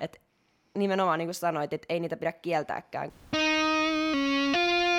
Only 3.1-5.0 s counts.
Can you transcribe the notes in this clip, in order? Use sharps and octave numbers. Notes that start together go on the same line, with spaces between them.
D#4
C#4
F4